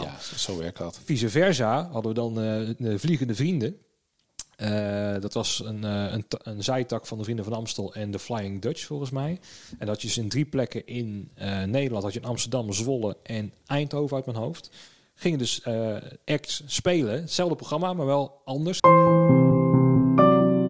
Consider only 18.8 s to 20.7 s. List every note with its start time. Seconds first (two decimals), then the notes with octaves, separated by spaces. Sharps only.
18.84 E3 C5 C6
19.07 E3
19.29 C3
19.51 C3
19.73 C3
19.96 C3
20.18 F#3 D5 D6
20.40 F#3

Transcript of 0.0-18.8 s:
precies, ja, zo werkt dat. Vice versa hadden we dan eh, de Vliegende Vrienden. Eh, dat was een, eh, een, een zijtak van de Vrienden van Amstel en de Flying Dutch volgens mij. En dat je dus in drie plekken in eh, Nederland, had je in Amsterdam, Zwolle en Eindhoven uit mijn hoofd. Gingen dus acts spelen, hetzelfde programma, maar wel anders.